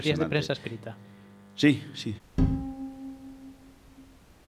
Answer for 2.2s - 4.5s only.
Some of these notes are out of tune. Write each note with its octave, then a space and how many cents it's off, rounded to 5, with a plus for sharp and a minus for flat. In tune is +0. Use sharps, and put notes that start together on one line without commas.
C4 +35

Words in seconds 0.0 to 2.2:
que tías de prensa escrita. Sí, sí,